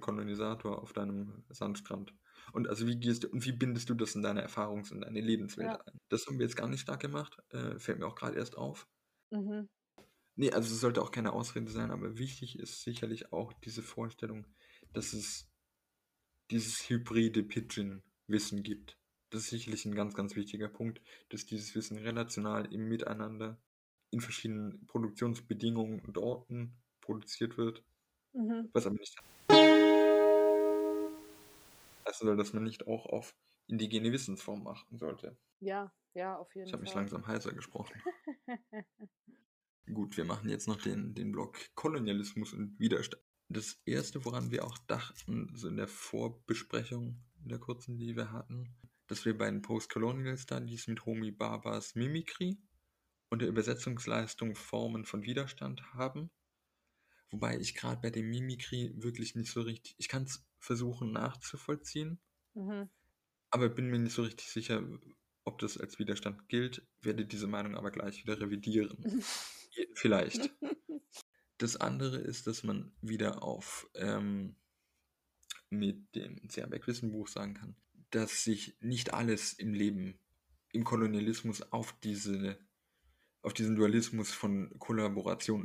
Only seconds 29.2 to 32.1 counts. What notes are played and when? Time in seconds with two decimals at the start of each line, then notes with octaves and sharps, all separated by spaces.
29.50 D#4 G#4